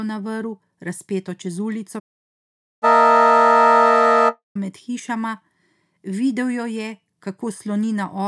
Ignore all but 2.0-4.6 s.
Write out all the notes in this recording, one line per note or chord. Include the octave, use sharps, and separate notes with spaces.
A#3 A#4 D#5 E5 A5